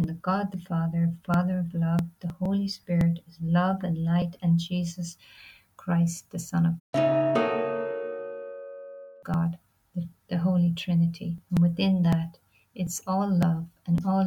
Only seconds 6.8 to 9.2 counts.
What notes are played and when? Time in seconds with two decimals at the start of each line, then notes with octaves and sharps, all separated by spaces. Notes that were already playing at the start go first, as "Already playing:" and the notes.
6.94 C#3 C#4 D#4 E5
7.35 A#3 F#4 A4 C#5 D#6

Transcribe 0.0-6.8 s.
in the God the Father, Father of love. The Holy Spirit is love and light, and Jesus Christ, the Son of